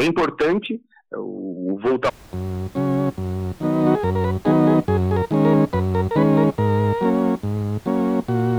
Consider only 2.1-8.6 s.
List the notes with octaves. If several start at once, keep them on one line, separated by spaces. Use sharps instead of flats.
F#2
C#3 F#3 C#4
F#2
D#3 F#3 B3 D#4
F#4
G#4
F#2 A#4
A#4
B4
D#3 F#3 B3 D#4 G#4
G#4
F#2 G#4
G#4
A#4
D#3 G#3 C#4
A#4
F#2 B4
A#4
A#4
D#3 G#3 C#4 B4
A#4
G#2 A#4
F#3 A#3 C#4
G#2
F#3 A#3 C#4
A#2 F#4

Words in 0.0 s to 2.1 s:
é importante o, voltar